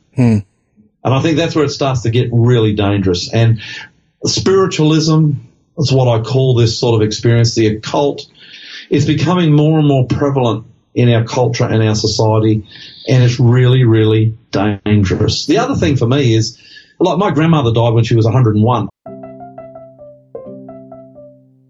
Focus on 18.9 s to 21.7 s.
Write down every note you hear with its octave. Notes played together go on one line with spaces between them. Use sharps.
C3 G3 E5
E5
F5
E5
E5
D5
C5
C3 G3 D5
E5
E5
D5